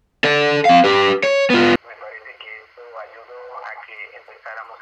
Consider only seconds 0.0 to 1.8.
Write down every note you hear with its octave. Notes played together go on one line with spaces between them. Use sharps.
A4 D5
C4 F5
G4 B4
C#5
B3 F4